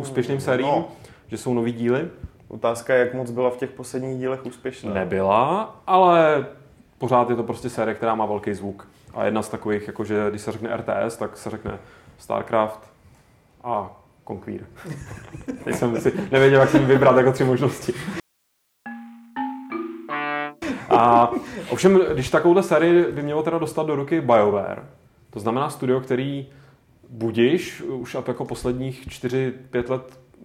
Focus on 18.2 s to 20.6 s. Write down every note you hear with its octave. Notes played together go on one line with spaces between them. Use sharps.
A#3
C4 G#5
A#3 E4 F4
D3 D5 C#6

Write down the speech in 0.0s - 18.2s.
úspěšným sériím, no. Že jsou nový díly. Otázka je, jak moc byla v těch posledních dílech úspěšná. Nebyla, ale pořád je to prostě série, která má velký zvuk. A jedna z takových, jakože když se řekne RTS, tak se řekne StarCraft a Conquer. Teď jsem si nevěděl, jak jsem vybrat jako tři možnosti.